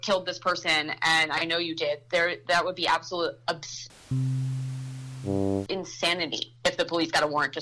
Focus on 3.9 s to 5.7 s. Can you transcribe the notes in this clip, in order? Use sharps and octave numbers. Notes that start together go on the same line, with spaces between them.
C3
G2